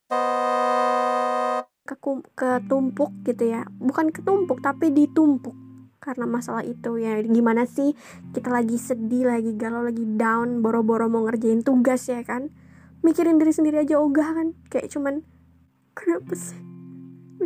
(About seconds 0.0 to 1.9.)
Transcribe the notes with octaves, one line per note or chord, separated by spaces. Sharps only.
B3 C5 D#5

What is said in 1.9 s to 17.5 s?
ketumpuk gitu ya. Bukan ketumpuk tapi ditumpuk karena masalah itu ya. Gimana sih kita lagi sedih lagi galau lagi down boro-boro mau ngerjain tugas ya kan? Mikirin diri sendiri aja ogah kan? Kayak cuman kenapa sih? Gue